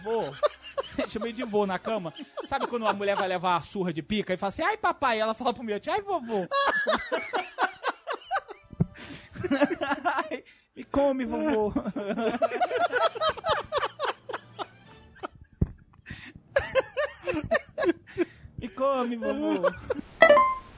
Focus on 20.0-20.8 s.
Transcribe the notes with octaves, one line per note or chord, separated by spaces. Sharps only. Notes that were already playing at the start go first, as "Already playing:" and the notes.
E5
D5
C6